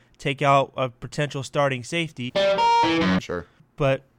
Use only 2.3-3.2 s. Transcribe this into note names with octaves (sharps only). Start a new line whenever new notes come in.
G3
A#4
E3
F#2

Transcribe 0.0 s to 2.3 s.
take out a potential starting safety.